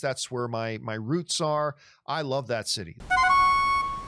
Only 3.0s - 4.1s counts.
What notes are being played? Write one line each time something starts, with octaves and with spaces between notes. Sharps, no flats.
F#5
C6
F#5
C#6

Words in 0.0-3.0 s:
That's where my my roots are. I love that city.